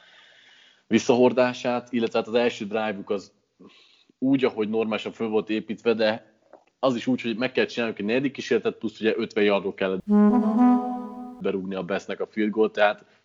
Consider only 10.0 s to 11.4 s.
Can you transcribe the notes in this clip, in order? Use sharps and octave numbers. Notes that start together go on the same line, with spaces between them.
G#3
B3
A3
B3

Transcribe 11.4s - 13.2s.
berúgni a Besznek a field goal, tehát